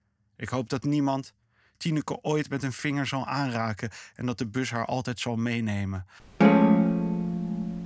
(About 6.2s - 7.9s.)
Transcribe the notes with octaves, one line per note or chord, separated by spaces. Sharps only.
F3 G#3 A3 C#4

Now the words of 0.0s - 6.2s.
Ik hoop dat niemand Tineke ooit met een vinger zal aanraken en dat de bus haar altijd zal meenemen.